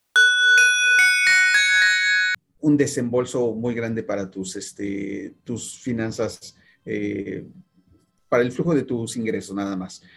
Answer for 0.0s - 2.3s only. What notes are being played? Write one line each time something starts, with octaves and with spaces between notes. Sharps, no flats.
F#6
D#7
C#7
A#6
G#6
A#6